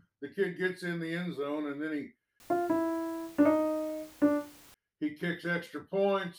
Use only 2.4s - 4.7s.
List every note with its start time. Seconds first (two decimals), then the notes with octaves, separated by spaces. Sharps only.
2.50 F4
2.70 E4
3.38 D4
3.45 D#4
4.22 D4